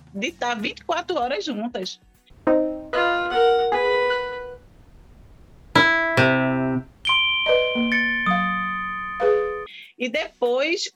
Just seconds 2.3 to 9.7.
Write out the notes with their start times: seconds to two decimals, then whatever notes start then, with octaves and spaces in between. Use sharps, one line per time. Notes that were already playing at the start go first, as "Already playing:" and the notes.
2.47 C4 D#4
2.93 F4 B4 D#5 F#6
3.30 A#4 F#5
3.72 G#4 B4
4.10 F#6
5.75 E4
6.17 C3
7.05 C6 D7 G7
7.46 B4 D5 D#5
7.75 A#3
7.92 A6 C#7
8.26 F#3 F5 D#6
9.20 G#4 B4 F5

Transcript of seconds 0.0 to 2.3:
de estar 24 horas juntas.